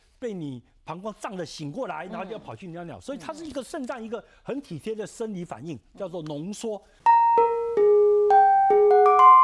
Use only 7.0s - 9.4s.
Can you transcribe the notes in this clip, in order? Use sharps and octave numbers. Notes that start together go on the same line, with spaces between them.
A#5
A#4
G#4
G5
G#4
F#5
D6
C6